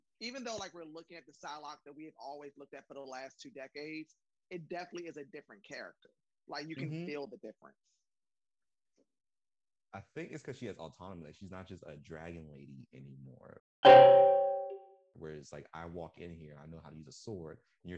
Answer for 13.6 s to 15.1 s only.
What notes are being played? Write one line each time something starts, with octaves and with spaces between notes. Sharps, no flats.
G4 C5 C#5 G5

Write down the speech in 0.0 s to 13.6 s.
even though like we're looking at the Psylocke that we have always looked at for the last two decades, it definitely is a different character. Like you can mm-hmm. feel the difference. I think it's because she has autonomy. Like she's not just a dragon lady anymore.